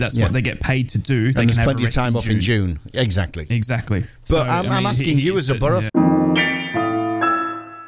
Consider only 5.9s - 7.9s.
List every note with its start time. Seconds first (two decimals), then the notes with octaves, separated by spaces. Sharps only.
5.94 F2 D#3
6.36 A6 B6 C#7 D7 F7 G7
6.74 A2 F5 D#6
7.21 E6 G#6